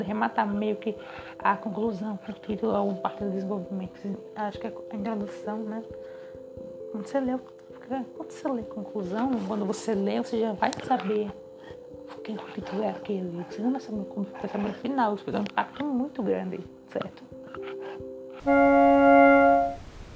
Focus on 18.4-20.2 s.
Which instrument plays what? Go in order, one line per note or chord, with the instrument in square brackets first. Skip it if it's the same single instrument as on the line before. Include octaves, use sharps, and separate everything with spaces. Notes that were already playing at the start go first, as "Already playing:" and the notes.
[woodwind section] C#4 F5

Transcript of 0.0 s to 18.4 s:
rematar meio que a conclusão com o título ou parte do desenvolvimento. Acho que é a introdução, né? Quando você lê, quando você lê conclusão, quando você lê, você já vai saber o título é aquele. Você não vai saber como vai saber no final. Isso dar um impacto muito grande, certo?